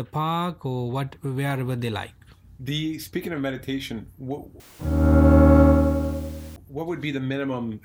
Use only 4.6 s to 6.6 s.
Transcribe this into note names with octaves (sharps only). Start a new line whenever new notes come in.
D#2 C#4